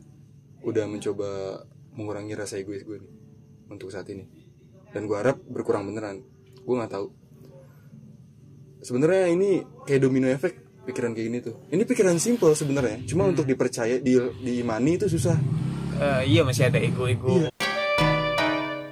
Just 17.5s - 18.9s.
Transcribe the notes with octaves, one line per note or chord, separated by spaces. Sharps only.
G4 C#5 G5
D5
G1 B2 D#3 B3 B4
C#3 D#4 E5 G5 B5 F#6